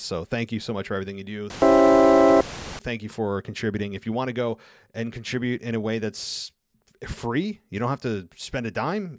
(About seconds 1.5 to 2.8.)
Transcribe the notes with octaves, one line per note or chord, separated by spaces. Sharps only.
C#4 E4 G4 C5 E5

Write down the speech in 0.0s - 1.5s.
So thank you so much for everything you do.